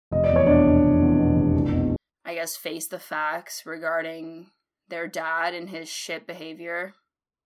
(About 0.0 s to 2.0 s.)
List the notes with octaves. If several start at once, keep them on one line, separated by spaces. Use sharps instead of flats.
F1 D#5
D5
E2
C#5
B2 D4 D5
F1
F1
E2
B2
F1
C2
B2